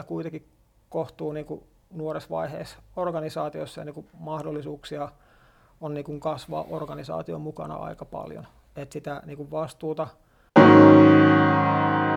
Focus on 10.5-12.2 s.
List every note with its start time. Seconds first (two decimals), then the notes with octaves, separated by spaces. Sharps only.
10.56 G#2 D#3 F#3 C#4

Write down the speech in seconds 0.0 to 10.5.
kuitenkin kohtuu niin kuin nuoressa vaiheessa organisaatiossa ja niin kuin mahdollisuuksia on niin kuin kasvaa organisaation mukana aika paljon. Et sitä niin kuin vastuuta